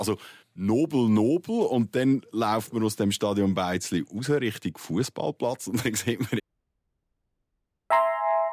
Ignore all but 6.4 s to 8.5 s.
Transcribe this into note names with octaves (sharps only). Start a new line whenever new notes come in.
E5 G#5 A#5 C6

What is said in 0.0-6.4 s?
Also, nobel, nobel. Und dann läuft man aus dem Stadion Beizli raus Richtung Fußballplatz und dann sieht man